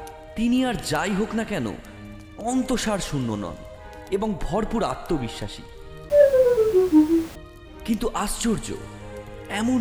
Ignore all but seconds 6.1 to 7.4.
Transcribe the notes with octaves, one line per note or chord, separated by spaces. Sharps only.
D5
C#5
C5
B4
A4
F#4
D#4
E4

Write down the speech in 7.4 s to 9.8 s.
কিন্তু আশ্চর্য, এমন